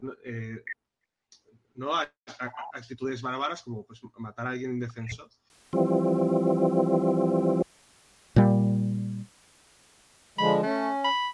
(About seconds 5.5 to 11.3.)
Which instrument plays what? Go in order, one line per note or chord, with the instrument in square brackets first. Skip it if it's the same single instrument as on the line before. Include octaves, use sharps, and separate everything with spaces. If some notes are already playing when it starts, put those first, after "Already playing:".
[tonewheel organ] E3 F3 G3 C4
[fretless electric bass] A#2 G3
[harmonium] D3 F3 G#3 [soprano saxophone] B5
[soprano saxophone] A3 [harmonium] C#4
[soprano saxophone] B5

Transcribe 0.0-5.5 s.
Eh, ¿no? actitudes bárbaras como pues, matar a alguien indefenso